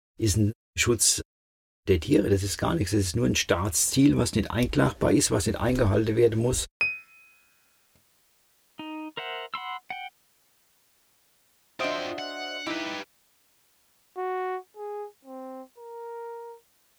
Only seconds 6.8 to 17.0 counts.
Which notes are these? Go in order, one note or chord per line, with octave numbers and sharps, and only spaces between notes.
D#7
D#4
A#4 C5 E5 F#5
F#5 B5 C6 E6
F#5 G5
D4 F4 F#4 C5 D#5 E5 G5
F#5
D#4 E4 G4 B4
F#4
G#4
C4
A#4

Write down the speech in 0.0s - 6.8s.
ist ein Schutz der Tiere. Das ist gar nichts. Das ist nur ein Staatsziel, was nicht einklagbar ist, was nicht eingehalten werden muss.